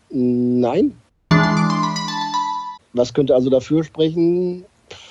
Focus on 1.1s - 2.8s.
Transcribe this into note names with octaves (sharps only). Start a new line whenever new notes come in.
E3 G#3 D4 A5
C6
D6
C6
B5
B5
A5
A5
B5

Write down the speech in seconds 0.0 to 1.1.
Nein.